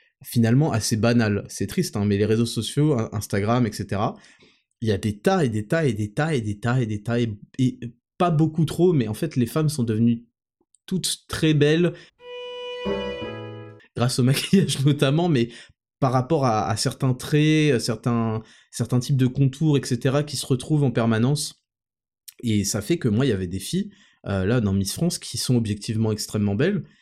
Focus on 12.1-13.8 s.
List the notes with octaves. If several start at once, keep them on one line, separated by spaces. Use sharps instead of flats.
B4
C2 G3 G#3 E4 G4 C#5 D5 A5
A2 E4 G#4